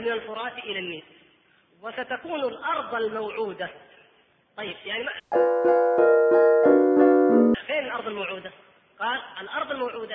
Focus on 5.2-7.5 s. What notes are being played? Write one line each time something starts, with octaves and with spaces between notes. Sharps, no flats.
F4 B4 D5 F5 G#5
F4 B4 D5 F5 G#5
F4 A#4 D#5 G#5
F4 A#4 D#5 G#5
D4 F#4 B4 D5 F5
D4 F#4 B4 D5 F5
A#3 D#4 G#4 B4